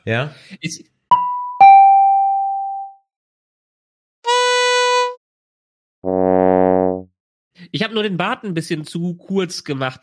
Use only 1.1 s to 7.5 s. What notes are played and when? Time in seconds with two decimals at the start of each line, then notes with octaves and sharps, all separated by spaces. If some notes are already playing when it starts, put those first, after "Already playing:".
1.11 B5
1.61 G5
4.27 B4
6.05 F#2